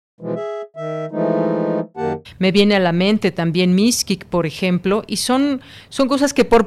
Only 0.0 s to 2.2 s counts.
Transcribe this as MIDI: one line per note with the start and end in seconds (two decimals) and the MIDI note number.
0.21 0.34 47
0.21 0.34 52
0.21 0.34 53
0.21 0.34 56
0.36 0.62 68
0.36 0.62 76
0.77 1.05 51
0.77 1.05 76
1.11 1.80 52
1.11 1.80 53
1.11 1.80 56
1.11 1.80 57
1.11 1.80 63
1.97 2.13 42
1.97 2.13 51
1.97 2.13 58
1.97 2.13 67
1.97 2.13 78
1.97 2.13 81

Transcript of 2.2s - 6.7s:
Me viene a la mente también Miskik, por ejemplo, y son, son cosas que por